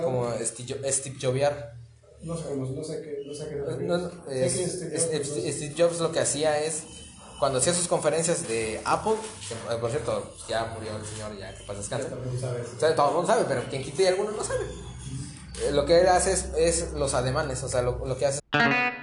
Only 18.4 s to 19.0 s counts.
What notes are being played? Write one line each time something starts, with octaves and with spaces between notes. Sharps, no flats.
D3
A#3
C#3
B3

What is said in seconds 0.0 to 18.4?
como Steve, Steve Jobs. No sabemos, no sé qué, no sé qué No, no, Sé es- que este- es- no, Steve Steve Jobs lo que hacía es, cuando hacía sus conferencias de Apple, que, eh, por cierto, ya murió el señor, ya que pasa descanse. no sabes. O sea, todo el mundo sabe, pero quien quite y alguno no sabe. Eh, Lo que él hace es, es los ademanes, o sea, lo, lo que hace